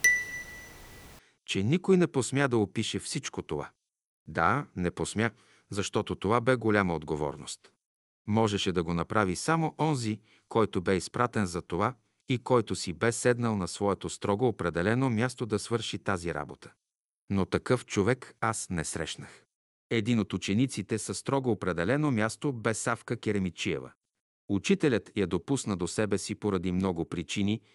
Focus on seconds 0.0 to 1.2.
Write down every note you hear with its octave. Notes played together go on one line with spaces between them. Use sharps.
B6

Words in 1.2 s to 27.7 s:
че никой не посмя да опише всичко това. Да, не посмя, защото това бе голяма отговорност. Можеше да го направи само онзи, който бе изпратен за това и който си бе седнал на своето строго определено място да свърши тази работа. Но такъв човек аз не срещнах. Един от учениците със строго определено място бе Савка Керемичиева. Учителят я допусна до себе си поради много причини